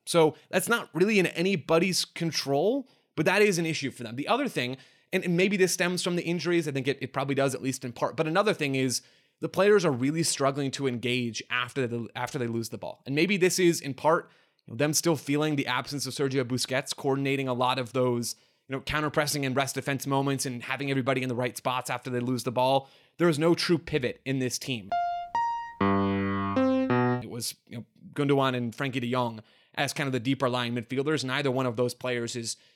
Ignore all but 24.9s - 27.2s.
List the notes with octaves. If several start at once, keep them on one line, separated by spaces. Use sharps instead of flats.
F5
A#5
G2
C4
B2